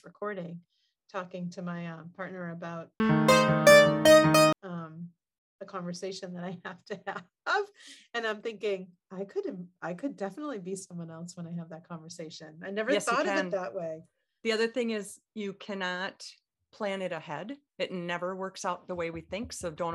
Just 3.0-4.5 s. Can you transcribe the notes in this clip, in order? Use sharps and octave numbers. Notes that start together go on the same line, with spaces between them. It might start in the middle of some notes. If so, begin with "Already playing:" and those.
Already playing: A3
D#3
D#4 C5
D#3
A3 D5
D#3
D#4 D#5
D#3
D#5